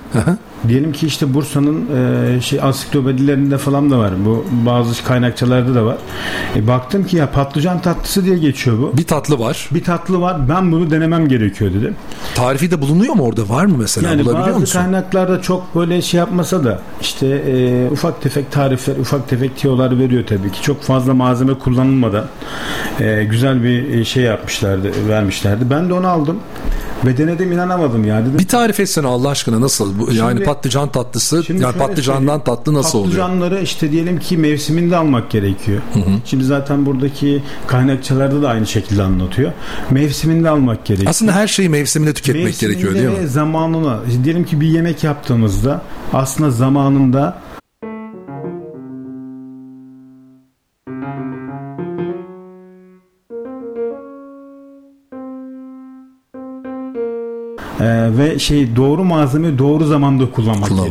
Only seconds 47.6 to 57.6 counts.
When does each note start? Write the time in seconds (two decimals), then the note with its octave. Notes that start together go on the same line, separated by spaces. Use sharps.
47.82 A3
48.13 F#3
48.28 C#3
48.35 D#3
48.44 F3
48.59 D#3
48.74 C3
48.89 C3
49.05 C3
50.87 C3
51.02 C#3
51.17 C3
51.32 C3
51.48 C#3
51.78 F3
51.98 F3
52.09 F#3
53.30 A#3
53.45 C4
53.61 A#3
53.76 A#3
53.91 C#4
55.12 C4
56.34 C4
56.65 C4
56.95 A#3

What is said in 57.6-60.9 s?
e, ve şey doğru malzemeyi doğru zamanda kullanmak, Kullanmak.